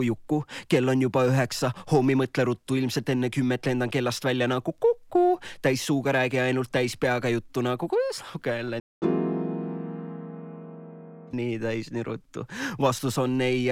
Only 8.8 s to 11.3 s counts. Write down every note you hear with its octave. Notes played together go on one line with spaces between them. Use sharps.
E3 F#3 G#3 A#3 C4 F4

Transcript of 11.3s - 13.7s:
nii täis nii ruttu. vastus on ei,